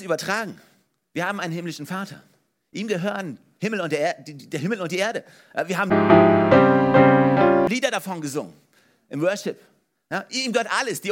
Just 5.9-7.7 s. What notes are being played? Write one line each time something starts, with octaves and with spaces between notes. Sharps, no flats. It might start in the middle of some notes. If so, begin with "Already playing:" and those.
Already playing: G#2 F3 G#3 E4 G4
G#2 F3 G#3 E4 G4
C#3 G3 C4 G4 C5
C#3 G3 C4 G4 C5
G3 C#4 F4